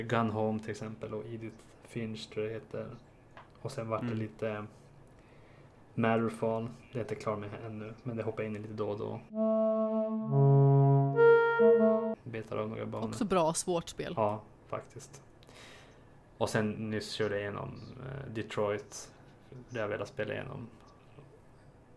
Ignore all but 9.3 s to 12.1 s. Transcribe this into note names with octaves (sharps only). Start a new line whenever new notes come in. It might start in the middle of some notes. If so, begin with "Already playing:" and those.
A3
C#3
A#4
A3
A3